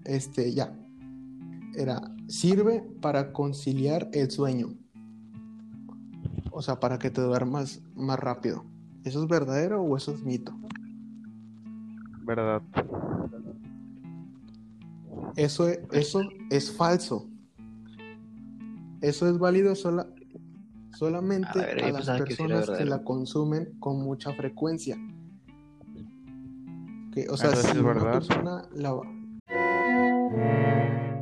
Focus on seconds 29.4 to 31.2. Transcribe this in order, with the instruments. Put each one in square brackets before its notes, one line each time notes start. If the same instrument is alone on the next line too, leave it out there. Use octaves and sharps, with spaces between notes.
[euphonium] F#2 [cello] F4 B4
[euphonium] B3
[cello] A#2 C#3 [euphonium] A3